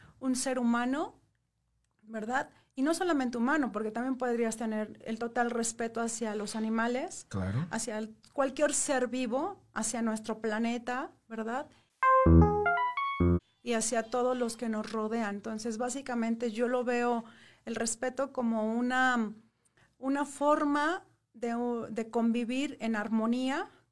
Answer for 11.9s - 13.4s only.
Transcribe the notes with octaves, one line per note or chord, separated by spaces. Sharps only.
C5
E2
G#4
F5
B5
C#6
F2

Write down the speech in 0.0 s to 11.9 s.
un ser humano, ¿verdad? Y no solamente humano, porque también podrías tener el total respeto hacia los animales, hacia cualquier ser vivo, hacia nuestro planeta, ¿verdad?